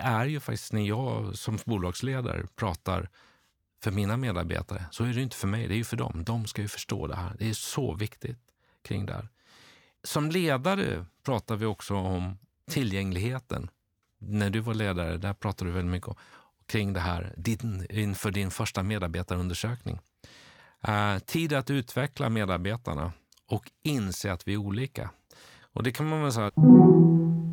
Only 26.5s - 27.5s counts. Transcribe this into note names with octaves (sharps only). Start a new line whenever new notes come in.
D#3
B3
F#3
F#4
E3